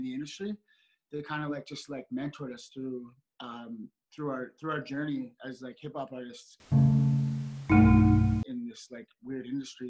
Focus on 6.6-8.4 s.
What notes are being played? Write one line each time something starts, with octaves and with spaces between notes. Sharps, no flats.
C#3 A3
B1 G2 A3 D#4